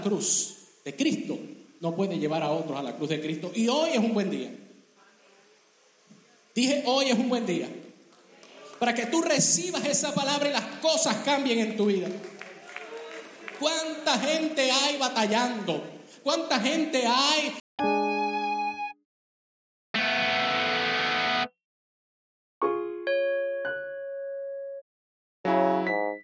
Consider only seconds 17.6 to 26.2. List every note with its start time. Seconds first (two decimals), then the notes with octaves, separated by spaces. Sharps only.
17.79 G#3 D4 G#5
19.95 A3 B3
22.62 F4 G#4 C#6
23.07 C#5
23.65 F#6
25.45 C#3 F#3 E4
25.87 G#2 B6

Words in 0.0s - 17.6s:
cruz de Cristo no puede llevar a otros a la cruz de Cristo. Y hoy es un buen día. Dije, hoy es un buen día. Para que tú recibas esa palabra y las cosas cambien en tu vida. ¿Cuánta gente hay batallando? ¿Cuánta gente hay